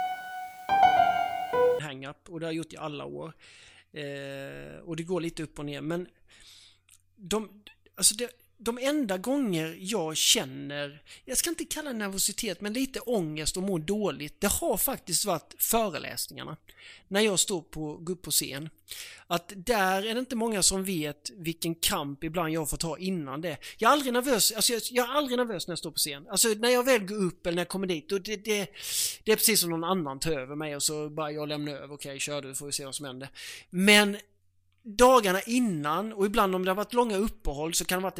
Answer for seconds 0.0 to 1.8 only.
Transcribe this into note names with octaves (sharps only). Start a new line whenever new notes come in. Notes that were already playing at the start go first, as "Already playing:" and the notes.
Already playing: F#5
G5
F#5
F5
B4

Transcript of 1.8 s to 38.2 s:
hang-up och det har jag gjort i alla år. Eh, och det går lite upp och ner men de, alltså det, de enda gånger jag känner, jag ska inte kalla det nervositet, men lite ångest och mår dåligt, det har faktiskt varit föreläsningarna. När jag står på, går upp på scen. Att där är det inte många som vet vilken kamp ibland jag får ta innan det. Jag är aldrig nervös, alltså jag, jag är aldrig nervös när jag står på scen. Alltså när jag väl går upp eller när jag kommer dit, då det, det, det är precis som någon annan tar över mig och så bara jag lämnar över, okej okay, kör du, får vi se vad som händer. Men dagarna innan och ibland om det har varit långa uppehåll så kan det ha varit